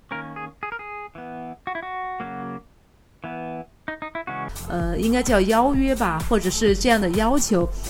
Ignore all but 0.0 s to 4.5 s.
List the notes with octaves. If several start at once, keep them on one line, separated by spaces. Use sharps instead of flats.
D#3 A#3 C#4 A#4
G#4
G#4
A#4
G#4
E3 B3
F#4
E4
F#4
C#3 F#3 A#3
E3 B3
D#4
D#4
E4
C#3 E3 G#3 C#4 F#4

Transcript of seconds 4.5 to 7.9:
呃，应该叫邀约吧，或者是这样的要求。